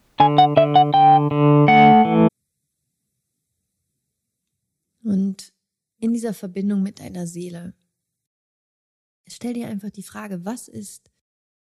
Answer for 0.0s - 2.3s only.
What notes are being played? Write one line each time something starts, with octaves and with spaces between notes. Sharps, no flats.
D3 G#5
F#5
D3 E5
F#5
D3 G5
D3
A3 F#5
E3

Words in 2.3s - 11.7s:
Und in dieser Verbindung mit deiner Seele, stell dir einfach die Frage, was ist